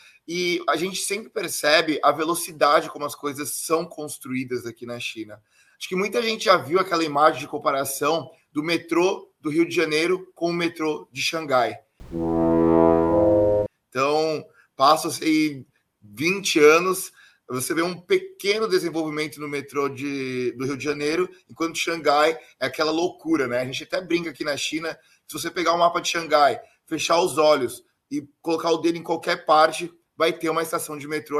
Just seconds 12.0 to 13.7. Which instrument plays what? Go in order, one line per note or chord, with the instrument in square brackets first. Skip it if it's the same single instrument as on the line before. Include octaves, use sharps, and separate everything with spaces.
[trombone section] E2
[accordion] G#2